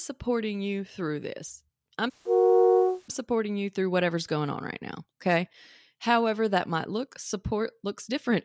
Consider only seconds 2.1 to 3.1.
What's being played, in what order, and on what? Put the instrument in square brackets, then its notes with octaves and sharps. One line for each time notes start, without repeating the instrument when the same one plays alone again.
[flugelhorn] F#4 [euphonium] A#4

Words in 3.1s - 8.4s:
supporting you through whatever's going on right now. Okay. However, that might look, support looks different